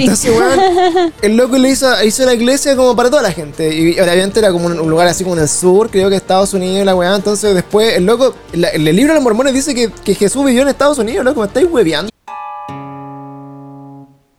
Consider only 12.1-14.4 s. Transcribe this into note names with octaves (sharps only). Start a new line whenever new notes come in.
D5 G#5 A5 B5
C#3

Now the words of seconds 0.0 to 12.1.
entonces weón, el loco le hizo, hizo la iglesia como para toda la gente. Y obviamente era como un, un lugar así como en el sur, creo que Estados Unidos y la weá. Entonces después el loco, la- el, libro de los mormones dice que, que Jesús vivió en Estados Unidos, loco, me estáis hueveando.